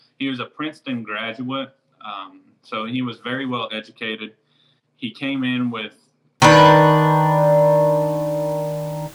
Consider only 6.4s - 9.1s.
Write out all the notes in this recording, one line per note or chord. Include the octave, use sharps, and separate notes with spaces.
D#3 D4 B4